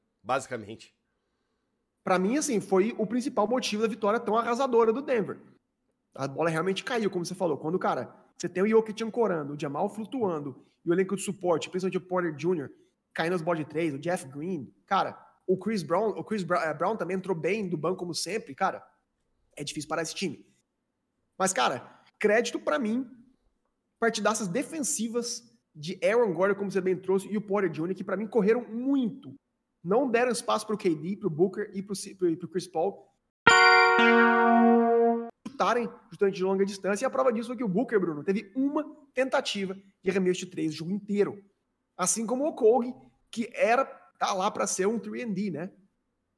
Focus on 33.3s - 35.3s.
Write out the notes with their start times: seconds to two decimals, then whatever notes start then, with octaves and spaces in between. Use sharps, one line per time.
33.47 F#4 A#4 C6 D7
33.98 A#3